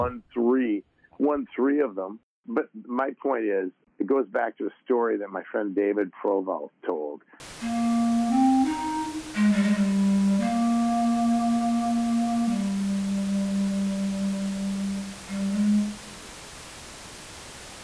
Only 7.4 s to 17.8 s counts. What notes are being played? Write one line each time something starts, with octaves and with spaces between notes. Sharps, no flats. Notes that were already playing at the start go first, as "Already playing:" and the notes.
A#3
C4
D#4
G#3
G3
G#3
G3
A#3
G3
G3
G#3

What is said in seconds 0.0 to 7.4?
Won three. Won three of them. But my point is, it goes back to a story that my friend David Proval told.